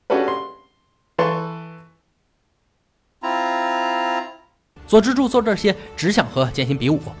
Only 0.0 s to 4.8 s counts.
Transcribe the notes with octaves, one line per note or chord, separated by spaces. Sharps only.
C#4 D4 F#4 G4 A4 B4
C6
E3 A4 B4 A5 C6 C#6
C4 E4 F4 A#5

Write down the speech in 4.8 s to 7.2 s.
佐之助做这些只想和剑心比武，